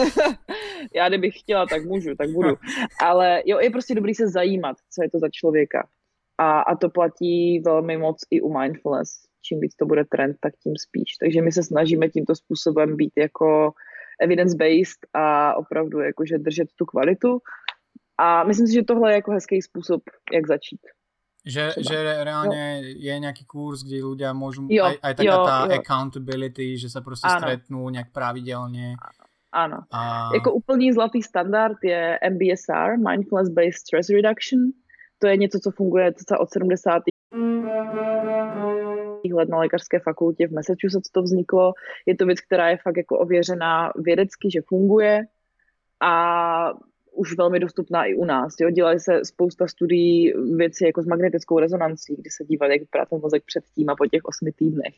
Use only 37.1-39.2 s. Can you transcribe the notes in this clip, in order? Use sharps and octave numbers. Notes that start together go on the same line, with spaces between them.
A#3
A3
A3
A3
G#3